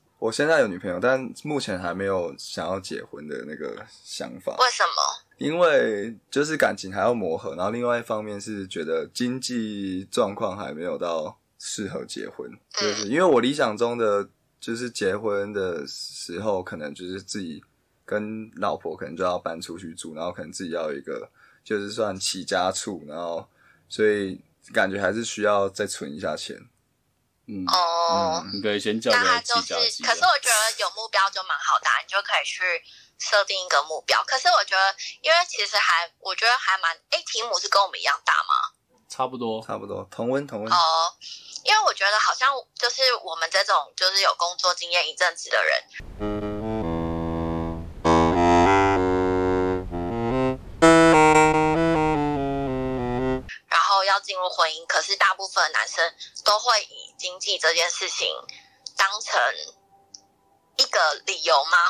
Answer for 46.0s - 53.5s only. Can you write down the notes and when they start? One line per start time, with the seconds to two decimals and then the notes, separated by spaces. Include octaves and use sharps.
46.20 G#2
46.41 G#2
46.61 A2
46.82 E2
48.04 E2
48.32 F#2
48.35 F2
48.66 G2
48.97 F#2
49.90 F2
50.10 A#2
50.31 C3
50.82 E3
51.13 D#3
51.34 D#3
51.54 D#3
51.75 E3
51.95 D#3
52.15 D3
52.36 C#3
52.67 C3
52.98 B2
53.19 C3